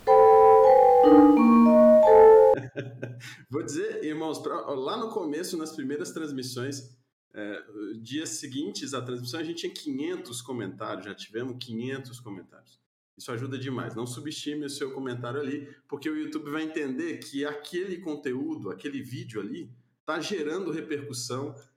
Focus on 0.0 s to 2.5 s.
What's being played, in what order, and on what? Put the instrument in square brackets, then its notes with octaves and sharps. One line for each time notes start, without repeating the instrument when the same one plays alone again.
[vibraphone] A4 C5 G5 B5
B4 G5 G#5
D4 D#4 A#4
A#3 C#6
D#5
A4 C5 G#5 A5